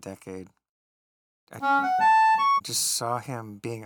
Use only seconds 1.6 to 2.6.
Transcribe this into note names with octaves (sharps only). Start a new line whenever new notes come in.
C#4
F#5
A5
C#6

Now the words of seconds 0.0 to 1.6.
decade, I